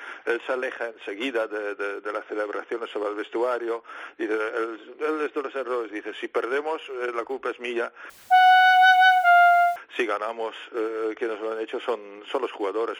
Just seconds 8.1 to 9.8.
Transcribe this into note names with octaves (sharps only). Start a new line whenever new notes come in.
F#5
F5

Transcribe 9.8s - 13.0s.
Si ganamos, eh, quienes lo han hecho son, son los jugadores.